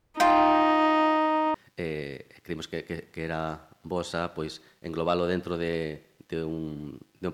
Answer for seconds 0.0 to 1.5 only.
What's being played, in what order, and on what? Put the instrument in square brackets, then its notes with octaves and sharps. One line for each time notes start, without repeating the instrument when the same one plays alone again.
[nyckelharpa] D#4 [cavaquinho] F4 G5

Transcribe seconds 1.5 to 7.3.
eh, creímos que, que, que era bosa pois englobalo dentro de, de, un, de un